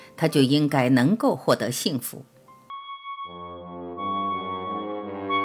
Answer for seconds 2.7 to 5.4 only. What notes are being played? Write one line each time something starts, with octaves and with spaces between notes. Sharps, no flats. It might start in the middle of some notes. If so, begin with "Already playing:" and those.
Already playing: C#6
F2
F2
G2 C#6
F#2
G#2
G2
C#6